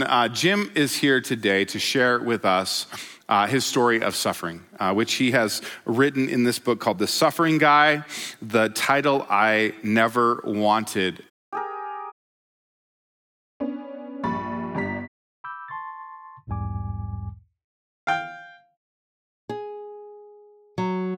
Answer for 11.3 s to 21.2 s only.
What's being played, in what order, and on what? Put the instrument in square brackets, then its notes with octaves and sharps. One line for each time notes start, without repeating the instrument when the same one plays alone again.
[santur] G4 G#4 A#4
[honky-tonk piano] B3 C#4 D4
A#1 G2 B5 C#6 A6
G1 G2 A#5 B6
[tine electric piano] B5 D6 E6 G6
A5 C6 C#6 A6
B1 E2 G#2 G3 G#5 D6
[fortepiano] F5 G5
[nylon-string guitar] G#4
F#3